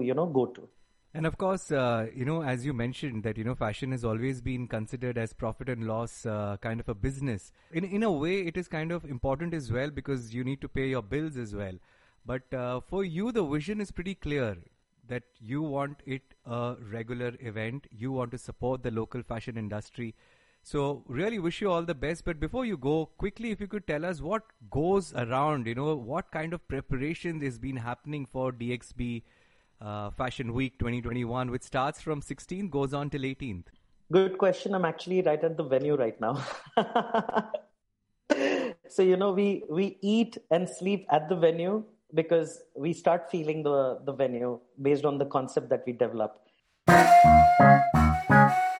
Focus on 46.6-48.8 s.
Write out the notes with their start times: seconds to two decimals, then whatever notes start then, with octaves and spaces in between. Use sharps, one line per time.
46.88 F3 B3 D#4 F5
46.97 F#5
47.04 F5
47.24 D#2
47.60 C#3 G#3 C#4
47.94 D#2 F#5
48.12 F#5
48.29 C#3 G#3 C#4 G#5
48.47 F#5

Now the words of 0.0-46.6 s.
you know, go to. And of course, uh, you know, as you mentioned that, you know, fashion has always been considered as profit and loss uh, kind of a business. In, in a way, it is kind of important as well because you need to pay your bills as well. But uh, for you, the vision is pretty clear that you want it a regular event. You want to support the local fashion industry. So really wish you all the best. But before you go, quickly, if you could tell us what goes around, you know, what kind of preparation has been happening for DXB uh, Fashion Week 2021, which starts from 16th, goes on till 18th. Good question. I'm actually right at the venue right now. so you know, we we eat and sleep at the venue because we start feeling the the venue based on the concept that we develop.